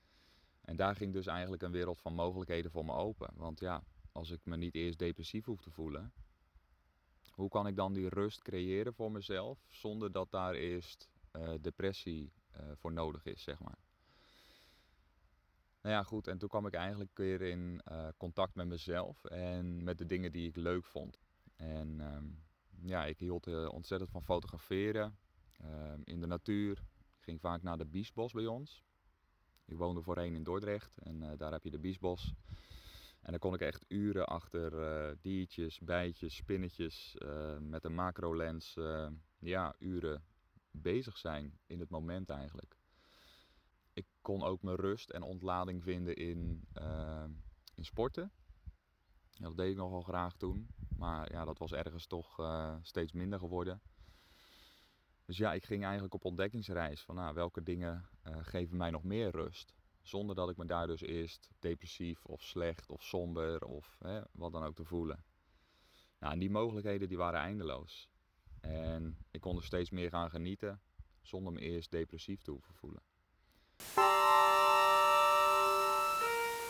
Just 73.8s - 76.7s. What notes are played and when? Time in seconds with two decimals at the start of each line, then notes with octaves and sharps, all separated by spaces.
73.97 G4 D5 A5 A#5 C6 E6
76.19 A#4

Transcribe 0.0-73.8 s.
En daar ging dus eigenlijk een wereld van mogelijkheden voor me open. Want ja, als ik me niet eerst depressief hoef te voelen, hoe kan ik dan die rust creëren voor mezelf zonder dat daar eerst uh, depressie uh, voor nodig is, zeg maar. Nou ja, goed, en toen kwam ik eigenlijk weer in uh, contact met mezelf en met de dingen die ik leuk vond. En um, ja, ik hield ontzettend van fotograferen uh, in de natuur. Ik ging vaak naar de Biesbos bij ons. Ik woonde voorheen in Dordrecht en daar heb je de Biesbos. En dan kon ik echt uren achter diertjes, bijtjes, spinnetjes met een macro lens, ja, uren bezig zijn in het moment eigenlijk. Ik kon ook mijn rust en ontlading vinden in, in sporten. Ja, dat deed ik nogal graag toen. Maar ja, dat was ergens toch uh, steeds minder geworden. Dus ja, ik ging eigenlijk op ontdekkingsreis van nou, welke dingen uh, geven mij nog meer rust. Zonder dat ik me daar dus eerst depressief of slecht of somber of hè, wat dan ook te voelen. Nou, en die mogelijkheden die waren eindeloos. En ik kon er steeds meer gaan genieten. zonder me eerst depressief te hoeven voelen.